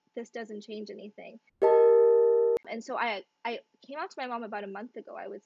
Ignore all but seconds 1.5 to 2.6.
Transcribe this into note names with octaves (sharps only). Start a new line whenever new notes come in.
G4 A#4 D#5 A5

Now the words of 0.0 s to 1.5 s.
this doesn't change anything.